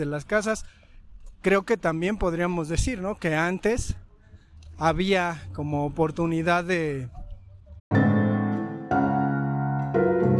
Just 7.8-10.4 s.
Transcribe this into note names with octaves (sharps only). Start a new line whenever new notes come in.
A2 D3 E3 G#3 C4 A6
C#2 C#3 F#5 F6
F#3 E4 F4 A#4 B4
F1 G2 A3